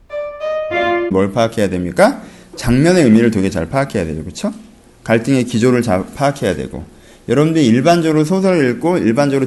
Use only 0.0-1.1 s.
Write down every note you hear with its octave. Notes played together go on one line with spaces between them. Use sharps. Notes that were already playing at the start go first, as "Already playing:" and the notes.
D5
D#5
F4 D5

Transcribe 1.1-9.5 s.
뭘 파악해야 됩니까? 장면의 의미를 되게 잘 파악해야 되죠. 그렇죠? 갈등의 기조를 잘 파악해야 되고 여러분들이 일반적으로 소설을 읽고 일반적으로